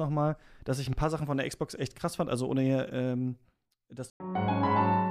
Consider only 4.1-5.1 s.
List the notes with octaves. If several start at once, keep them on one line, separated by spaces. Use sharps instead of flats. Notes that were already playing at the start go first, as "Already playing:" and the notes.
F#3
G#2 F#5
C#4 G#5
G#2 B5
F#3 A5